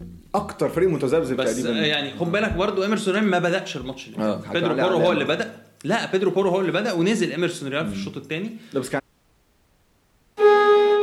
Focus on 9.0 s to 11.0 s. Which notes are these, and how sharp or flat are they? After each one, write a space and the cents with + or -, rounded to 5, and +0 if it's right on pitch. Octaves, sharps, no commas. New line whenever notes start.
G#4 -5